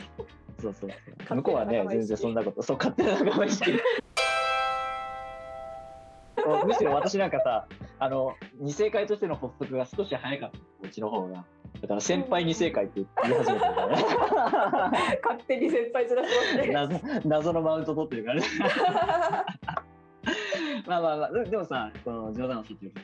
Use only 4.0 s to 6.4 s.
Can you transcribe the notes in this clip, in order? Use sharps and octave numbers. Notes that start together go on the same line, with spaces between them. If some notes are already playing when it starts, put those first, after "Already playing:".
C5 E5 G5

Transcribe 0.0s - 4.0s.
そうそうそう。向こうはね、全然そんなこと、そう、勝手な仲間意識。